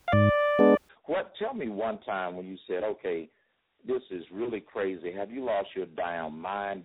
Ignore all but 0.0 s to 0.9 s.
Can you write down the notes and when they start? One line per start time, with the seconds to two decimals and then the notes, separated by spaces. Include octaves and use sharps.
0.08 F5
0.12 G#2 D5
0.59 G#3 B3 D4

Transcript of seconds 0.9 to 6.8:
What? Tell me one time when you said, okay, this is really crazy. Have you lost your damn mind?